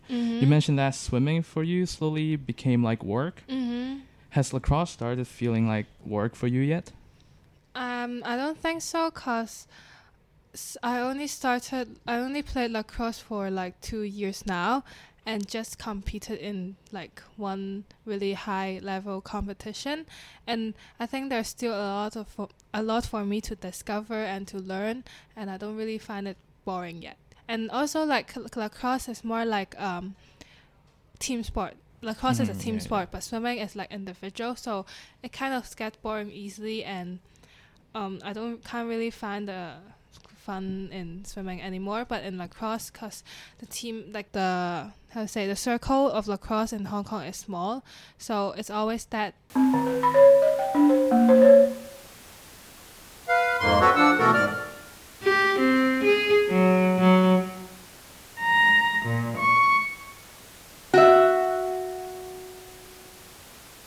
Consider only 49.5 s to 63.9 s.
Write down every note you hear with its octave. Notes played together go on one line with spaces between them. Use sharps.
C4
D#3
B4
B5
C#5
D#5
G5
D4
C5
A#3
C5
C#5
B4 F5
F2 G#2 A#3 C6
C4 F#4 A4 B4 C#5
F3 D4 F#5 E6
B2 E3 A3 F#4 A4 A#4
G#2 D5 F6
G4
C4
G#4
F#3
F#3
A#5
A#2
C#6
F#4 E5